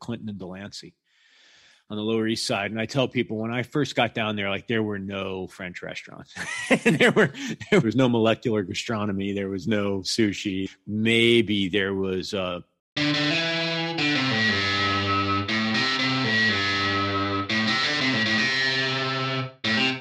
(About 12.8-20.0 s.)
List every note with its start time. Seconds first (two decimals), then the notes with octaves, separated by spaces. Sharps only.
12.97 D3
13.14 D3
13.30 E3
13.98 D3
14.15 C3
14.31 A2
14.49 G2
15.49 A2
15.74 C3
15.99 C3
16.24 A2
16.49 G2
17.50 A2
17.67 C3
17.83 D3
18.01 C3
18.13 A2
18.26 A2
18.38 C3
19.65 A2
19.77 C3